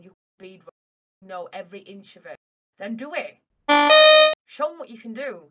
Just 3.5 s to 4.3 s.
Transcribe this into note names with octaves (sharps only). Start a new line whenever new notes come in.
D4
D#5